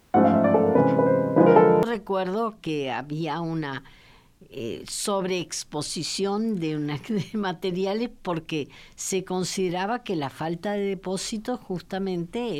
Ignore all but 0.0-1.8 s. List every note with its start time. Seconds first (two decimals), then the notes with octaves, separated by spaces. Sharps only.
0.14 G#2 F3 A3 C#4 F#5
0.24 F5
0.34 E5
0.44 D5
0.54 A4
0.65 A#4
0.75 C3 E3 G#3 C#4 B4
0.99 B4
1.06 C5
1.36 D3 F3 G#3 B4
1.46 A#4
1.56 A4